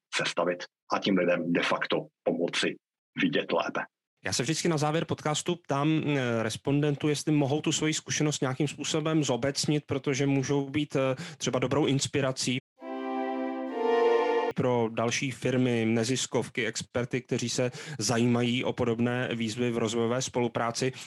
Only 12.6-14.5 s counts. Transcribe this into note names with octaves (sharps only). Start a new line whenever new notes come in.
C4 E4 G4
B3 D4 F4 A4 A#4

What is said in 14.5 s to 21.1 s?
pro další firmy, neziskovky, experty, kteří se zajímají o podobné výzvy v rozvojové spolupráci.